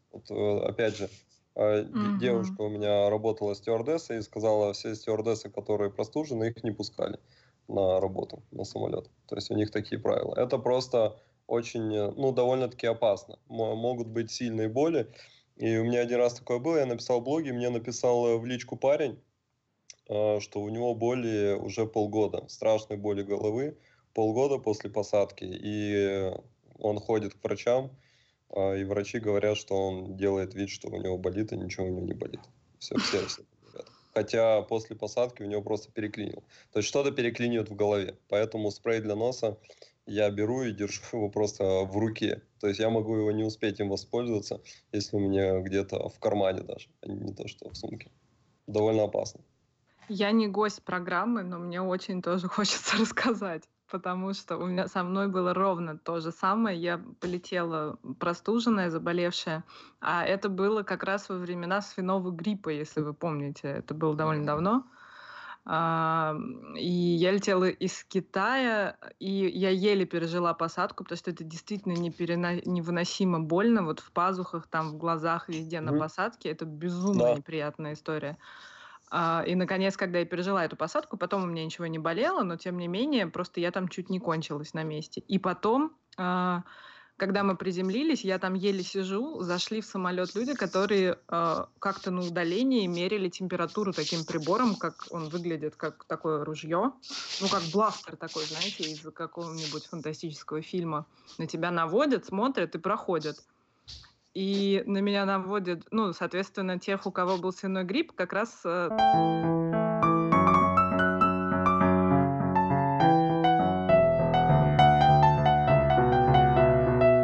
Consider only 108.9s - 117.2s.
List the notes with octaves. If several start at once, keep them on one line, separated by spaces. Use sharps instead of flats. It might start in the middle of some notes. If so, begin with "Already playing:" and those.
Already playing: A3
G5
E3
E3
A3
E3 D6
F#2 C#6
D6
C#6
F#2
E6
F#2
F#6
F#2 E6
F#2
D6
F#2
C#3
F#2
A5
C#3
E3 G5
E3
F#5
F#2
E1 E5
E1
F#5
D2
D2 F#5
G5
D2
A5
D2
F#5
C#2 E5
F#5
B2
G5
C#2
F#5
B2 E5
B2
E5